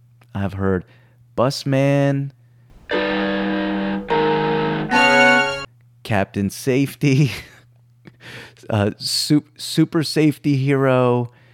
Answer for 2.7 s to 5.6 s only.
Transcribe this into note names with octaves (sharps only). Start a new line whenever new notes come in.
G3 D#4 F#4 A4 B4 D5
D#3 F#3 G#3 A#4 A#5
C#3 B3 C#4 C#5 F#5 A5 F6 A#6